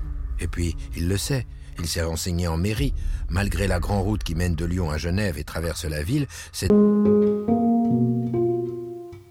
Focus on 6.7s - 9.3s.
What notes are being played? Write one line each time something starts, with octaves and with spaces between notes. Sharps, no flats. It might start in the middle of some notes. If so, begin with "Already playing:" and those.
Already playing: G#3
G#4
A#3
B2
F4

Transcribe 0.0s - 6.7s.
Et puis, il le sait, il s'est renseigné en mairie. Malgré la grande route qui mène de Lyon à Genève et traverse la ville, ces